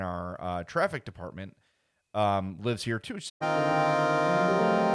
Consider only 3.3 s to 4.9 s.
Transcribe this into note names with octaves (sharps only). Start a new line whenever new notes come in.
D#3 C4 F4 A#4 D#5 G5
D3
D#3
F3
F#3
G3
A3